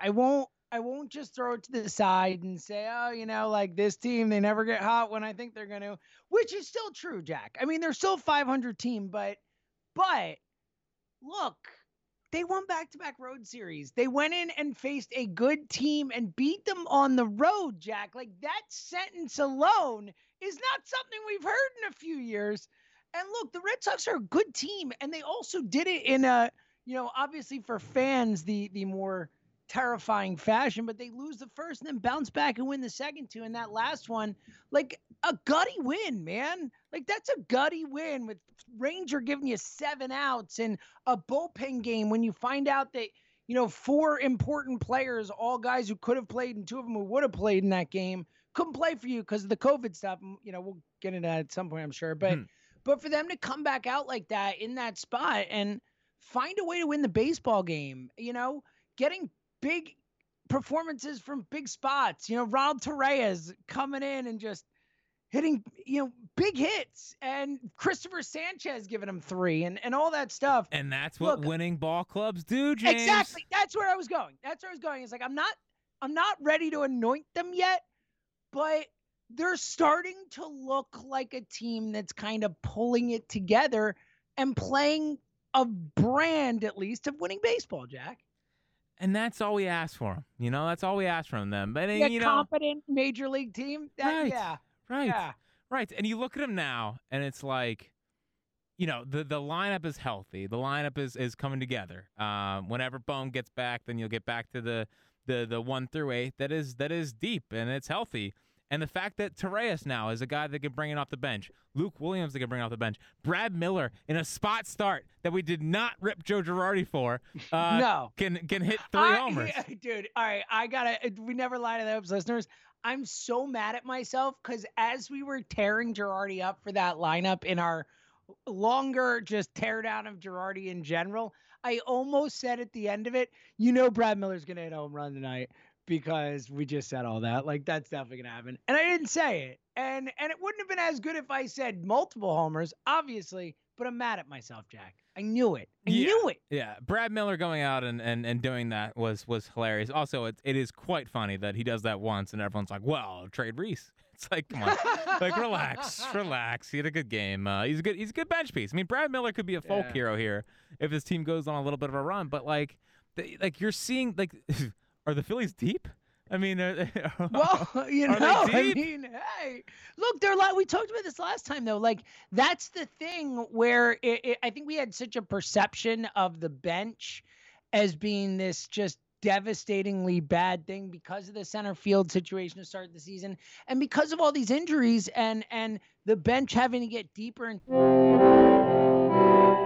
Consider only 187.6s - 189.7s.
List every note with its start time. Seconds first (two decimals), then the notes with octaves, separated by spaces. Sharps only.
187.70 C3 F3 C4
188.09 B3
188.15 A2 G3 C4
188.61 C3 F3
189.07 B2 G3 E4